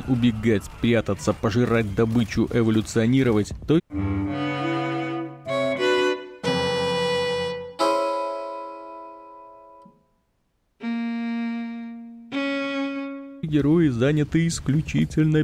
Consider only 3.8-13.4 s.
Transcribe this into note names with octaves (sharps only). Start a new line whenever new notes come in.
E2 G2 D4
C#3 B3
E4
C3 C#5 E5
D4 F#4 B4
F#1 F2 B4
C#4 E4 G#4 C5
A#3
C#4